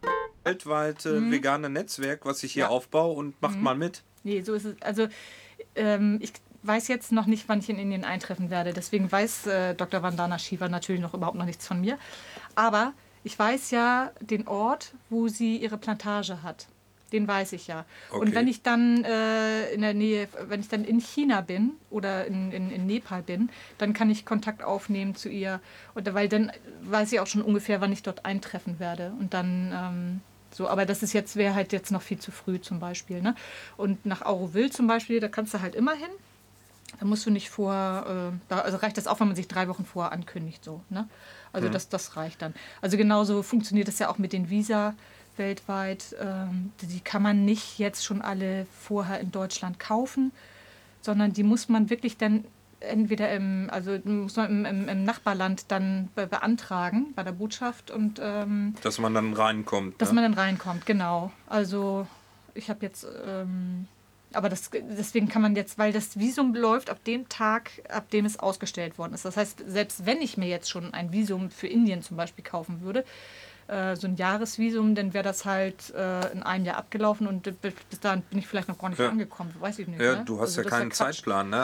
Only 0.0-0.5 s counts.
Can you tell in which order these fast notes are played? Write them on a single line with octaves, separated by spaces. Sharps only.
A#4 C5 A4